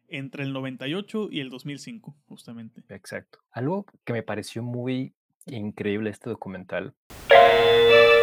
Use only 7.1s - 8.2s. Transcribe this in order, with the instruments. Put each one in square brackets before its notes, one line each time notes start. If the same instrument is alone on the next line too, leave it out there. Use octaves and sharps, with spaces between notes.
[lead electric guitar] A#4 C6 [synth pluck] C#5 E5 F5
[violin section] D5 E6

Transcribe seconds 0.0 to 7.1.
entre el 98 y el 2005, justamente. Exacto. Algo que me pareció muy increíble este documental